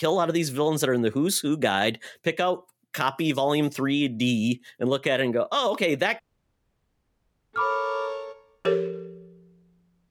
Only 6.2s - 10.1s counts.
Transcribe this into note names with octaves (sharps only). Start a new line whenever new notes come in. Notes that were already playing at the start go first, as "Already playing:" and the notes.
A4 A#4 C#5 B5 D6 F6
F3 G4 A4 A#4 C#5